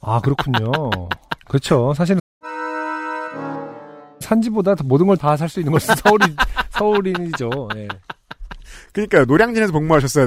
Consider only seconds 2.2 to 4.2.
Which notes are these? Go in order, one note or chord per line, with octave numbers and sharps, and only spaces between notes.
D#4 B4 E6
A#2 D#3 G#3 C#4
D3